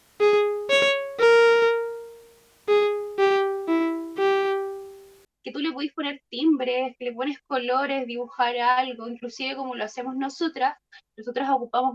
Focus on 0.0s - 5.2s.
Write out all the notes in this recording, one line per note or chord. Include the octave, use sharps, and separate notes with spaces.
G#4
C#5
A#4
G#4
G4
E4
G4